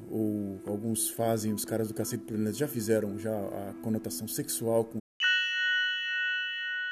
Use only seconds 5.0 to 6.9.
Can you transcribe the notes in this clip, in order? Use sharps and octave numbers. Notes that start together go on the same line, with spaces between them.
F#6 A#6 E7 F#7